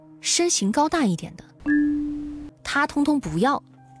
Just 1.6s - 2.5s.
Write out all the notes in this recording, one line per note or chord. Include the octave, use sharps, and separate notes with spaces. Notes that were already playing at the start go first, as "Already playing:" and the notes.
D4 G#6 A6